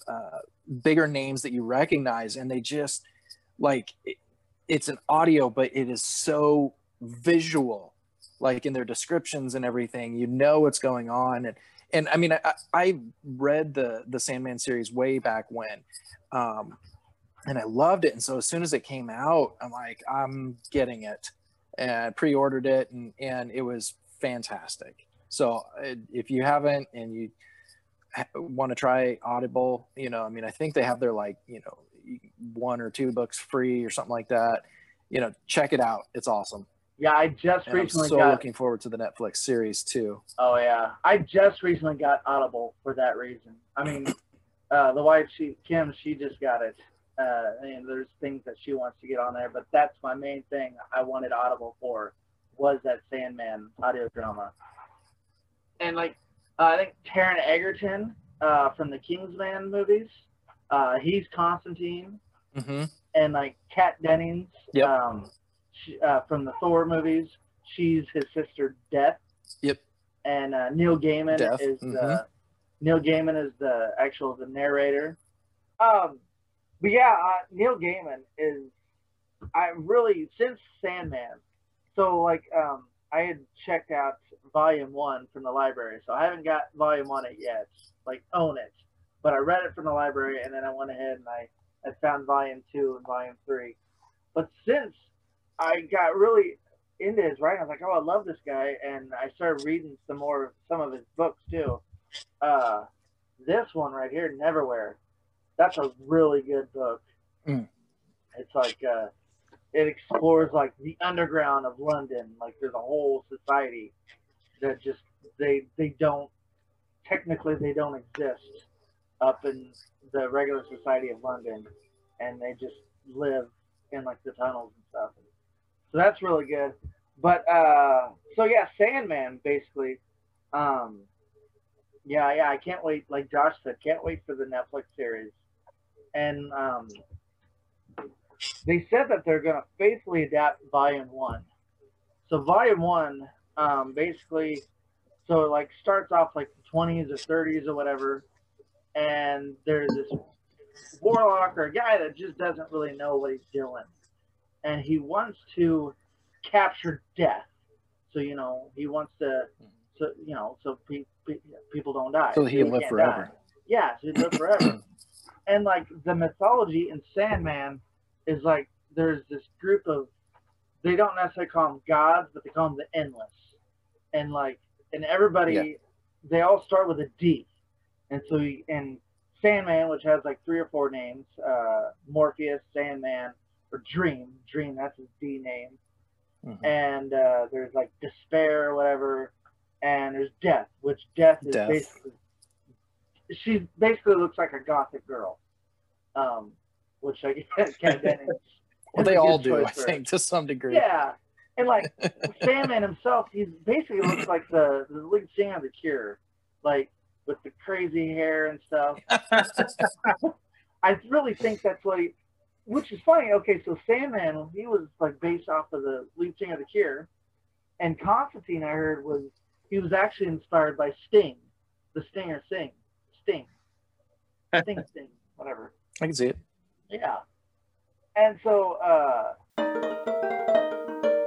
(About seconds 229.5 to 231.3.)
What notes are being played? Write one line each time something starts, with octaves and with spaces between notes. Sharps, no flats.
D#4 D5
A#4
D#5
A#4
A#4 E5
G4
F5
A#4
E5
D#4 D#5
A#4
D#4
A#4 D5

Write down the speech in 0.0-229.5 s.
uh, bigger names that you recognize, and they just like it, it's an audio, but it is so visual, like in their descriptions and everything. You know what's going on, and and I mean I, I- I read the the Sandman series way back when, um, and I loved it. And so as soon as it came out, I'm like I'm getting it, and pre-ordered it, and and it was fantastic. So uh, if you haven't and you want to try Audible, you know, I mean, I think they have their like, you know, one or two books free or something like that. You know, check it out. It's awesome. yeah, I just And I'm so got. looking forward to the Netflix series too. Oh yeah, I just recently got Audible for that reason. I mean, uh, the wife, she Kim, she just got it. Uh, and there's things that she wants to get on there, but that's my main thing. I wanted Audible for was that Sandman audio drama. And like uh, I think Taron Egerton uh, from the Kingsman movies, uh, he's Constantine, hmm and like Kat Dennings Yep. um, she, uh, from the Thor movies, she's his sister Death. Yep. And uh, Neil Gaiman Death, is the mhm. Neil Gaiman is the actual the narrator. Um, but yeah, uh, Neil Gaiman is I really since Sandman. So like um, I had checked out Volume One from the library, so I haven't got Volume One it yet, like own it. But I read it from the library, and then I went ahead and I, I found Volume Two and Volume Three. But since I got really into his writing, I was like, oh, I love this guy, and I started reading some more some of his books too. Uh, this one right here, Neverwhere, that's a really good book. Mm. It's like uh, it explores like the underground of London. Like there's a whole society that just they they don't technically they don't exist up in the regular society of London, and they just live in like the tunnels and stuff. So that's really good. But uh, so yeah, Sandman basically. Um, yeah, yeah, I can't wait. Like Josh said, can't wait for the Netflix series. And um, they said that they're going to faithfully adapt Volume One. So Volume One, um, basically, so it like starts off like the 20s or 30s or whatever, and there's this warlock or a guy that just doesn't really know what he's doing, and he wants to capture death. So you know he wants to, so you know, so pe- pe- people don't die. So he can live forever. die. Yeah, so he live forever. and like the mythology in Sandman is like there's this group of they don't necessarily call them gods, but they call them the endless. And like and everybody Yeah. they all start with a D. And so he, and Sandman, which has like three or four names, uh, Morpheus, Sandman, or Dream. Dream, that's his D name. Mhm. And uh, there's like Despair or whatever. And there's Death, which Death is Death. basically she basically looks like a gothic girl. Um, which I guess Kat Dennings Well, they all do, I choice for her. think, to some degree. Yeah, and like Sandman himself, he basically looks like the the lead singer of the Cure, like with the crazy hair and stuff. I really think that's what he, which is funny. Okay, so Sandman, he was like based off of the lead singer of the Cure, and Constantine, I heard was he was actually inspired by Sting, the Stinger Sing, Sting, Sting, Sting, whatever. I can see it. Yeah. And so, uh,